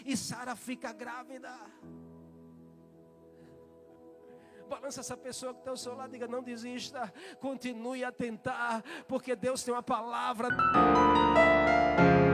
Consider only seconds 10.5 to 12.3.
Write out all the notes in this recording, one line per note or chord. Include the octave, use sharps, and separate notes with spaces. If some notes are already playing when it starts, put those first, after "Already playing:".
Already playing: E2 B2 F#3 C4 F#6
E6
D2 D3 F3 A#3 D#6
B5
A#5
E5
F5
F2 C#3 F3 G#3 F5